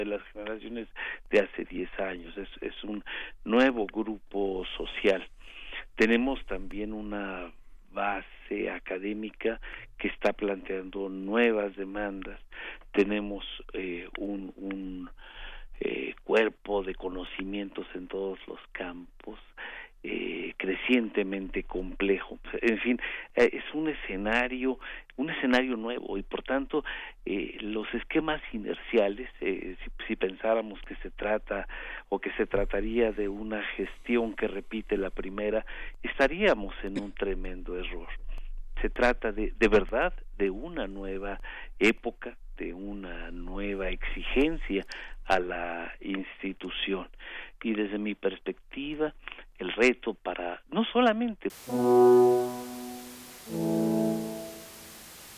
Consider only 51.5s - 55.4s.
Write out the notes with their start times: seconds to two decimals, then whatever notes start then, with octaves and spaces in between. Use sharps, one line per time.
51.67 B2 B3 F#4
53.47 E2 E3 A3